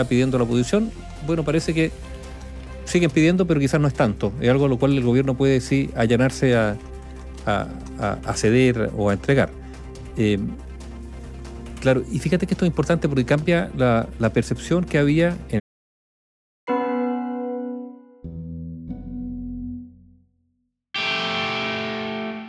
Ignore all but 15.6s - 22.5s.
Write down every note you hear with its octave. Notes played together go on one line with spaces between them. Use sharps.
B3 C#4 B4 B5 C7
E2
F1 F#3 B3
A3 G4